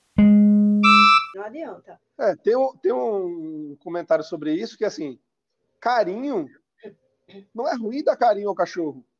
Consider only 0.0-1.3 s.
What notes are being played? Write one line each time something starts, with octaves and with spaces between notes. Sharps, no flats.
G#3
D6 E6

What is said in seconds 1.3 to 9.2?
Não adianta. É, tem um, tem um comentário sobre isso que, assim, carinho não é ruim dar carinho ao cachorro.